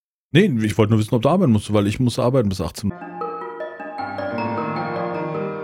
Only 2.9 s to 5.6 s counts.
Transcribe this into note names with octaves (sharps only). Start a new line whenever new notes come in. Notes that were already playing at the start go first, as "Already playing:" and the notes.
Already playing: F3 D#5
D4
A#4
F4
D#5
D4
G2 G5
G2 D5
A#2
A2 A#5
D#3 A#4
F3 G5
F3 D5
D#3 A#5
G3 A#4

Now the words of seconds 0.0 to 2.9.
Nee, ich wollte nur wissen, ob du arbeiten musst, weil ich muss arbeiten bis 18